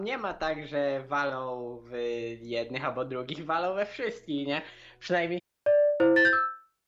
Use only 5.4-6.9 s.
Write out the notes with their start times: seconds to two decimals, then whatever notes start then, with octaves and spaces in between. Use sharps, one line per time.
5.66 D5
6.00 E4 C5
6.16 A6
6.25 G6
6.33 E6